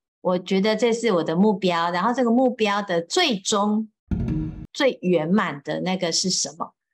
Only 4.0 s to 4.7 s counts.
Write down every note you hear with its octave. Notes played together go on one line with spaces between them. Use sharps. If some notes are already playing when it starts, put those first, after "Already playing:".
G#2
B2
D#3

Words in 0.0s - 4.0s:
我觉得这是我的目标，然后这个目标的最终。